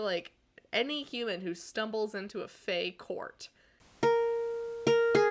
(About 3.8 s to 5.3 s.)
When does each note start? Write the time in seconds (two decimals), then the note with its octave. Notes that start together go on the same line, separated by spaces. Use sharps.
4.03 A#4
4.87 A#4
5.15 G#4